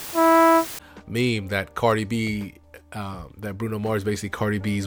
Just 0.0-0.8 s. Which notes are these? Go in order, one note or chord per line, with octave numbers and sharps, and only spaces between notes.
E4